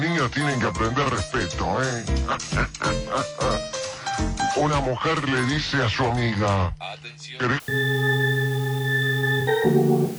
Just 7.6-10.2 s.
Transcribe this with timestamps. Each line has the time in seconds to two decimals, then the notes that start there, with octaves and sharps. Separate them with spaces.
7.68 C3 G#4 A6
9.47 A4 A#4 G5 A#6
9.64 D3 F3 A3 A#3 F#4 G4